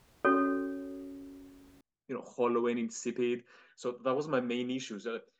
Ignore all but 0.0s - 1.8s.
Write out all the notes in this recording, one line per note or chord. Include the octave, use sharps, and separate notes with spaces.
C#4 F#4 A4 C#5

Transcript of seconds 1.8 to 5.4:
you know, hollow and insipid. So that was my main issue. So,